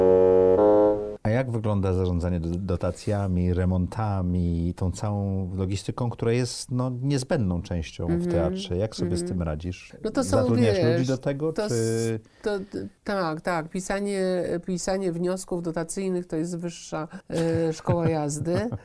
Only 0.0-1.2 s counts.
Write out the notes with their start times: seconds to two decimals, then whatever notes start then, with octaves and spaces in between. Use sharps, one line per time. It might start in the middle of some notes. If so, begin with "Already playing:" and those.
Already playing: F#2
0.57 G#2